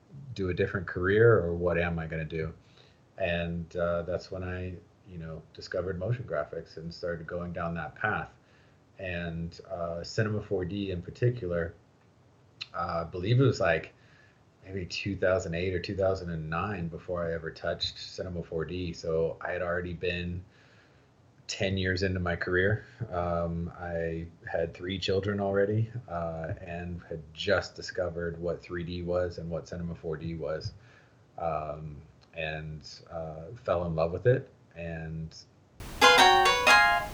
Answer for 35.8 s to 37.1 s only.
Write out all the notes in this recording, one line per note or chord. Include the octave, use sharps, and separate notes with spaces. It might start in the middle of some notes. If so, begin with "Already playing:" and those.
G#4 B4 F5 C6
F#4 C#5 G5 A#5
B4 C#5
D#5 F5 G#5 C6